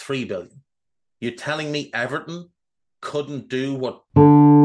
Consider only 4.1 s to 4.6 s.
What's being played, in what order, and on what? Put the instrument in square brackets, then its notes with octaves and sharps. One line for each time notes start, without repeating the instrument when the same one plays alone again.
[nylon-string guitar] D3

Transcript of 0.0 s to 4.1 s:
3 billion. You're telling me Everton couldn't do what